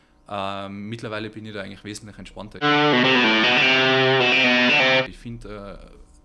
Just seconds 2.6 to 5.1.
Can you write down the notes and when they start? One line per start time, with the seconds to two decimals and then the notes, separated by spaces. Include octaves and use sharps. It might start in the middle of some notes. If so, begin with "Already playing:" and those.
Already playing: D3
2.93 B2
3.04 C3
3.15 B2
3.24 A2
3.43 B2
3.57 D3
3.62 C3
4.20 B2
4.32 C3
4.44 B2
4.69 D3
4.80 C3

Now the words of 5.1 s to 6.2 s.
Ich finde,